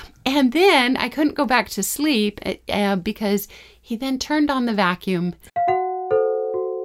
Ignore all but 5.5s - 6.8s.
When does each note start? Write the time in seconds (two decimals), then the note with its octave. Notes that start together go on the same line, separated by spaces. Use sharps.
5.56 F5
5.68 F#4 F#5
6.11 A4 C5
6.54 F#4